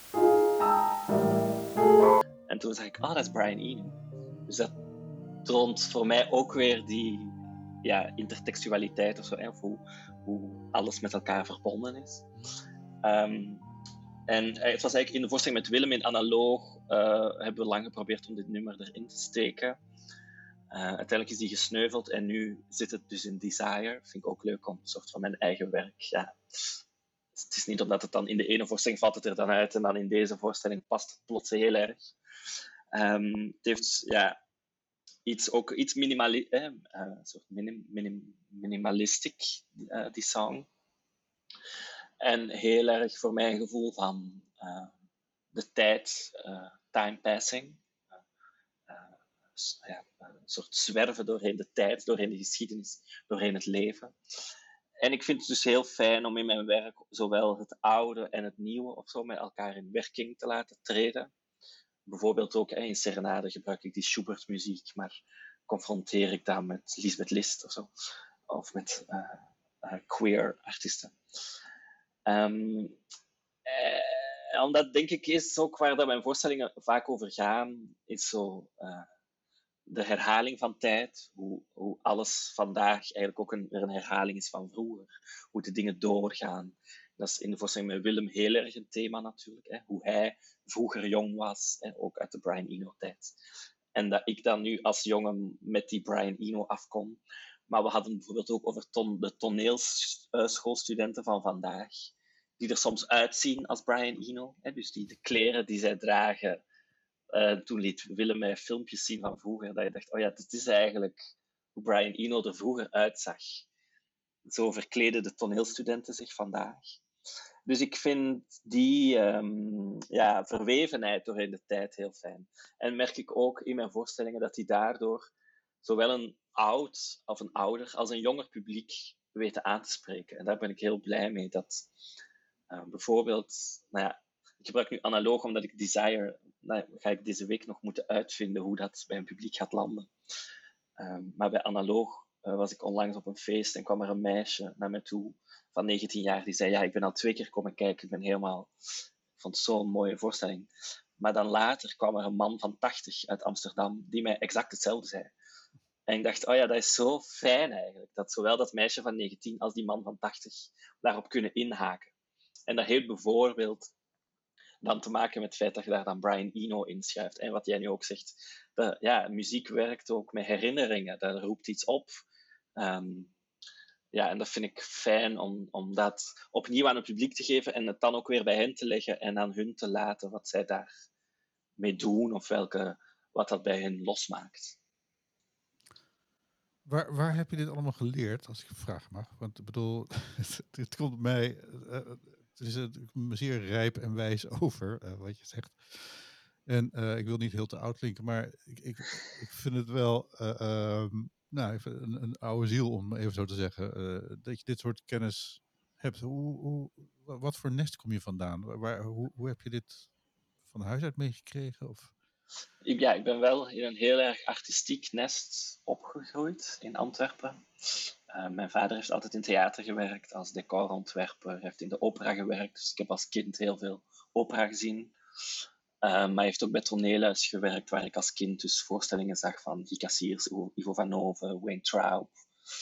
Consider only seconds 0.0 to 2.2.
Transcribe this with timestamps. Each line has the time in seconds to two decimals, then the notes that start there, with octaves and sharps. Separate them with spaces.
0.14 D#4 F4 G#4
0.59 G5 A5 A#5 D#6 E6
1.08 A1 G3 A#4 E5
1.75 A3 F#4 G#4 A4
2.00 C5 A5 B5 C#6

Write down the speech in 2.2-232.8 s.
En toen zag ik, ah, oh, dat is Brian Eno. Dus dat toont voor mij ook weer die ja, intertextualiteit of zo, hè, hoe, alles met elkaar verbonden is. Um, en eh, het was eigenlijk in de voorstelling met Willem in analoog, uh, hebben we lang geprobeerd om dit nummer erin te steken. Uh, uiteindelijk is die gesneuveld en nu zit het dus in Desire. Vind ik ook leuk om een soort van mijn eigen werk. Ja. Het is niet omdat het dan in de ene voorstelling valt het er dan uit en dan in deze voorstelling past het plots heel erg. Um, het heeft ja, iets, ook iets minimali eh, uh, soort minim, minim, minimalistic, uh, die song. En heel erg voor mijn gevoel van de tijd, time passing ja, een soort zwerven doorheen de tijd, doorheen de geschiedenis, doorheen het leven. En ik vind het dus heel fijn om in mijn werk zowel het oude en het nieuwe of zo met elkaar in werking te laten treden. Bijvoorbeeld ook in Serenade gebruik ik die Schubert-muziek, maar confronteer ik dat met Lisbeth List of zo. Of met uh, uh, queer artiesten. Um, eh, omdat denk ik is ook waar dat mijn voorstellingen vaak over gaan, is zo de herhaling van tijd, hoe, hoe alles vandaag eigenlijk ook een, herhaling is van vroeger. Hoe de dingen doorgaan. Dat is in de voorstelling met Willem heel erg een thema natuurlijk. Hè? Hoe hij vroeger jong was, ook uit de Brian Eno-tijd. En dat ik dan nu als jongen met die Brian Eno afkom. Maar we hadden bijvoorbeeld ook over ton, de toneelschoolstudenten van vandaag. Die er soms uitzien als Brian Eno. Hè? Dus die de kleren die zij dragen uh, toen liet Willem mij filmpjes zien van vroeger, dat je dacht, oh ja, dit is eigenlijk hoe Brian Eno er vroeger uitzag. Zo verkleden de toneelstudenten zich vandaag. Dus ik vind die um, ja, verwevenheid doorheen de tijd heel fijn. En merk ik ook in mijn voorstellingen dat die daardoor zowel een oud of een ouder als een jonger publiek weten aan te spreken. En daar ben ik heel blij mee. Dat uh, bijvoorbeeld, nou ja, ik gebruik nu analoog omdat ik Desire, nou, ga ik deze week nog moeten uitvinden hoe dat bij een publiek gaat landen. Um, maar bij analoog uh, was ik onlangs op een feest en kwam er een meisje naar mij toe van 19 jaar die zei, ja, ik ben al twee keer komen kijken, ik ben helemaal, ik vond het zo'n mooie voorstelling. Maar dan later kwam er een man van 80 uit Amsterdam die mij exact hetzelfde zei. En ik dacht, oh ja, dat is zo fijn eigenlijk. Dat zowel dat meisje van 19 als die man van 80 daarop kunnen inhaken. En dat heeft bijvoorbeeld dan te maken met het feit dat je daar dan Brian Eno inschuift. En wat jij nu ook zegt, dat, ja, muziek werkt ook met herinneringen. Dat roept iets op. Um, ja, en dat vind ik fijn om, om dat opnieuw aan het publiek te geven en het dan ook weer bij hen te leggen en aan hun te laten wat zij daarmee doen of welke, wat dat bij hen losmaakt. Waar, waar heb je dit allemaal geleerd, als ik vraag mag? Want ik bedoel, het komt mij, het is uh, zeer rijp en wijs over uh, wat je zegt. En ik wil niet heel te oud klinken, maar ik, ik, ik vind het wel um, nou, even een, een, oude ziel, om even zo te zeggen. dat je dit soort kennis hebt. Hoe, hoe, wat voor nest kom je vandaan? Waar, hoe, hoe heb je dit van huis uit meegekregen? Of? Ja, ik ben wel in een heel erg artistiek nest opgegroeid in Antwerpen. Uh, mijn vader heeft altijd in theater gewerkt als decorontwerper, heeft in de opera gewerkt. Dus ik heb als kind heel veel opera gezien. Uh, maar hij heeft ook bij toneelhuis gewerkt, waar ik als kind dus voorstellingen zag van Cassiers, Ivo van Nove, Wayne Traub.